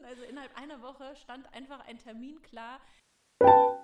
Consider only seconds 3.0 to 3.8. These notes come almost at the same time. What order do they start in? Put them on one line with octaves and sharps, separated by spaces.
B4 G5 A5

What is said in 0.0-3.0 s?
Also innerhalb einer Woche stand einfach ein Termin klar.